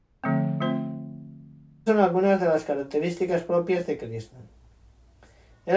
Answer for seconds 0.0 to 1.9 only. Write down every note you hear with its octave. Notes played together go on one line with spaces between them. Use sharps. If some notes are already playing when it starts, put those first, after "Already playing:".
D3 F3 A3 C4
A3 C4 F4 C5